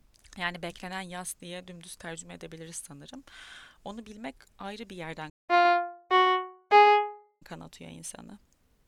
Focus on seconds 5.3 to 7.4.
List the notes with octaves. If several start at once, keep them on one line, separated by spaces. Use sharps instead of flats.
F4
F#4
G#4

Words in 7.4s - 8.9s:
kanatıyor insanı.